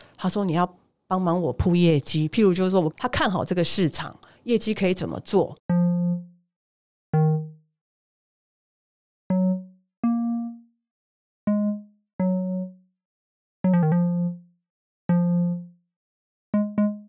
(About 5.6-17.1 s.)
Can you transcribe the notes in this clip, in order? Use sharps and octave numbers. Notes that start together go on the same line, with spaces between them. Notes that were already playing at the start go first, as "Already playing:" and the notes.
F3
D#3
F#3
A#3
G#3
F#3
F#3
F3
D#3
F3
F3
G#3
G#3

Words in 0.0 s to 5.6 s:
他说你要帮忙我铺业绩，譬如就是说我他看好这个市场。业绩可以怎么做？